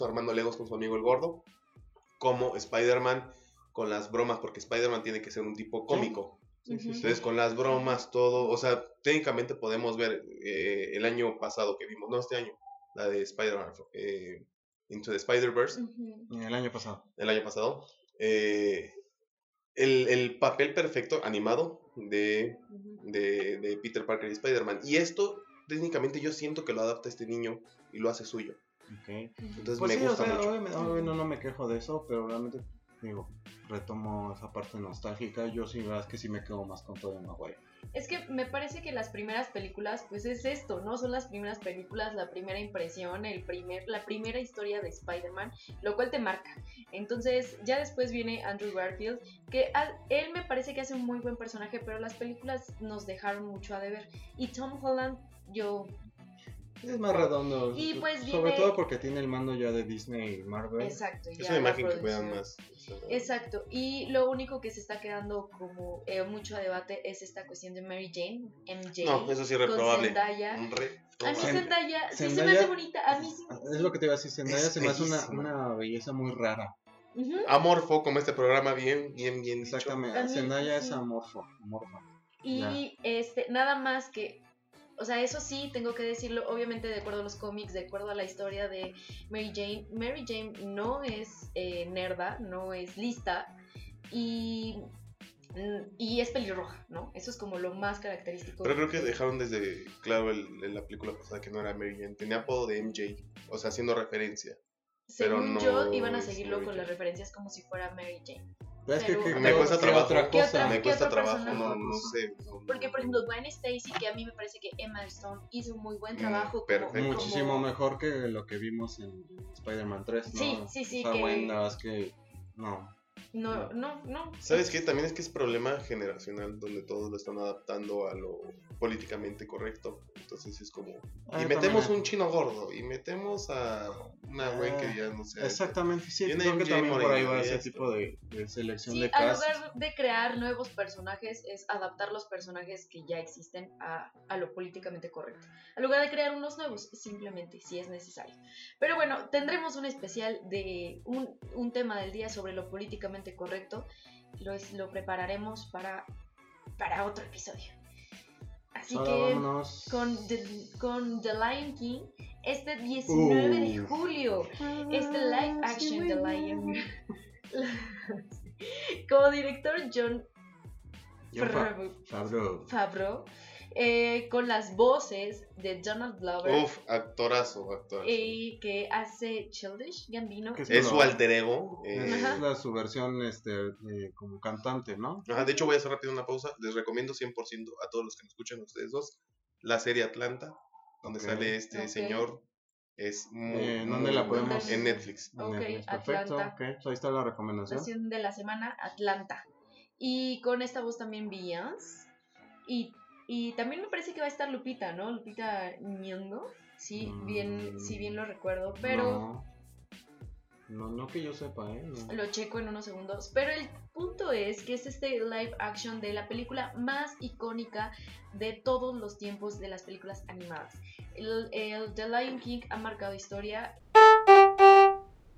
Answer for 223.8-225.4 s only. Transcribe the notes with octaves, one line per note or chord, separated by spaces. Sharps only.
A4
G4
G4